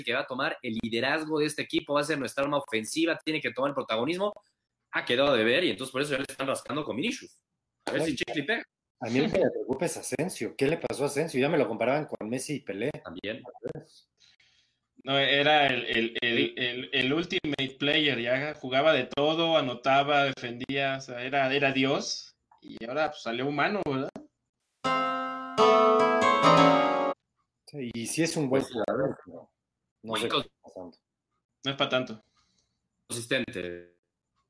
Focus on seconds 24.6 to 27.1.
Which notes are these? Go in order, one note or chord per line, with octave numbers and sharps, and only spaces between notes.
C4 F5
A3 B3 A4 E5
E4
C5 C#5
E3 C4 D4 G#4 D#5 A#5
F#3 A#3 C#4 D4 C#5